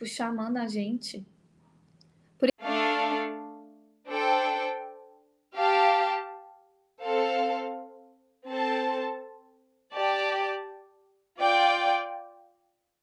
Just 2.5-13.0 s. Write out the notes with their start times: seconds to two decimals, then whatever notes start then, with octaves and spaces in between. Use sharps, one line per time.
2.62 A3 D4 A4 F5
4.09 D4 A4 C5 G5
5.55 G4 F5 A5
7.01 C4 A4 F5
8.47 C4 A4 C5 A5
9.93 G4 D5 A5
11.39 F4 D5 G5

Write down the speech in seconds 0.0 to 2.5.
chamando a gente. Por